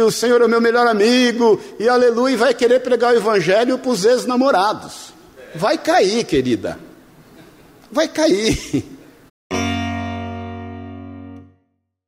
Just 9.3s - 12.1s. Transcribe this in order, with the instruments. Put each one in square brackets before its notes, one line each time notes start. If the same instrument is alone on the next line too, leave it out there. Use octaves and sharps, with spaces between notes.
[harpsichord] F#2 A#3